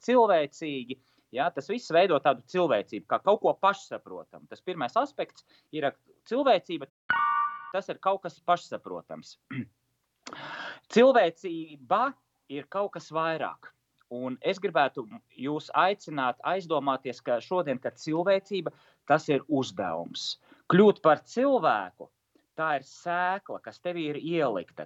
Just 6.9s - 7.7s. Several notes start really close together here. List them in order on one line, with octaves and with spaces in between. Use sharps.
F#6 A#5 C#6 D6